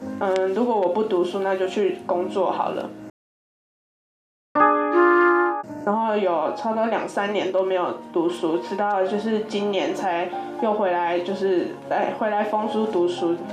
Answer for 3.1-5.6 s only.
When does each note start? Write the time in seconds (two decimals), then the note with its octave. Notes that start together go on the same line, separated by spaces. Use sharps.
4.55 D4 G#4
4.93 F4